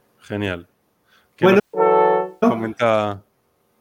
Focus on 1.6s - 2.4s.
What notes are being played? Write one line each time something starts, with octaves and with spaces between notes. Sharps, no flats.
E3 F#3 A4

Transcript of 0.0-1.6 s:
Genial. ¿Qué Bueno.